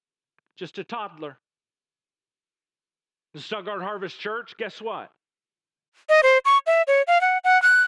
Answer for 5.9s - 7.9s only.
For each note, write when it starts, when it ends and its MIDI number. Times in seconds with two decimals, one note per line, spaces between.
6.09 6.21 75
6.23 6.38 72
6.45 6.58 85
6.67 6.82 76
6.87 7.02 73
7.07 7.21 77
7.21 7.38 78
7.44 7.60 78
7.62 7.82 90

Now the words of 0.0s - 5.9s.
Just a toddler. The Stuttgart Harvest Church, guess what?